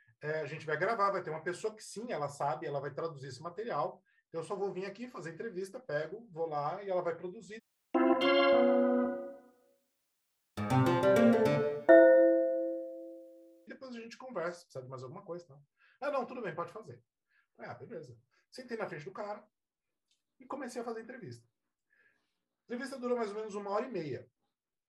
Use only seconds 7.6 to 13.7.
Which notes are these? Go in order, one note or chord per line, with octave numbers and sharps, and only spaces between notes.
C4 E4 F4
C#4 F4 C#5 E5 F5 C6
B3
G#2
C3
F3
G3
A#3
A3
D3
E4 C5 E5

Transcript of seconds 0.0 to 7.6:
é, a gente vai gravar, vai ter uma pessoa que sim, ela sabe, ela vai traduzir esse material. Então, eu só vou vir aqui fazer entrevista, pego, vou lá e ela vai produzir,